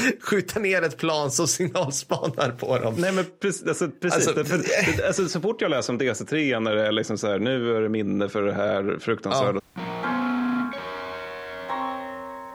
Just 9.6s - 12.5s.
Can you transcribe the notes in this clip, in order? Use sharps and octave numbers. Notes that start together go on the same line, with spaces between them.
F3 A#4
A3 B3 C#4 A4 C5
A#4 C#5
C4 A#5 C#6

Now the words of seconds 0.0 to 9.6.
skjuta ner ett plan som signalspanar på dem. Nej men precis, alltså, precis. Alltså- För, alltså, så fort jag läser om DC3 när det är liksom så här, nu är det minne för det här fruktansvärda Ja.